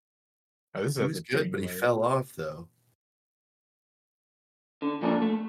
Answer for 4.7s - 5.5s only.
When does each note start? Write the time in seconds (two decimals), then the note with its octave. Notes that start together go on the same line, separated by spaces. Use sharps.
4.82 D3
5.02 F3 A#3 D4 A4
5.22 A3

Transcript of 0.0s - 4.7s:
Oh, this He is was good, but he January. fell off though.